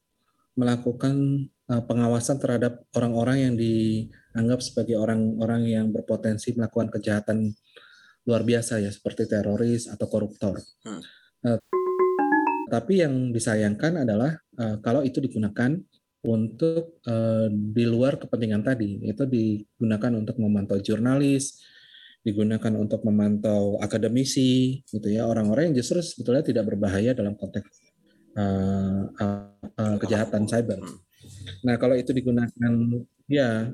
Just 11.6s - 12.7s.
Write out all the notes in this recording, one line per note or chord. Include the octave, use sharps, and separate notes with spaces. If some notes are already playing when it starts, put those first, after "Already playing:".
F#4
F#4
F#4
D4
D#4
A#5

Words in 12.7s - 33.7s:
tapi yang disayangkan adalah uh, kalau itu digunakan untuk uh, di luar kepentingan tadi, itu digunakan untuk memantau jurnalis, digunakan untuk memantau akademisi, gitu ya orang-orang yang justru sebetulnya tidak berbahaya dalam konteks uh, uh, uh, kejahatan cyber. Hmm. Nah, kalau itu digunakan ya,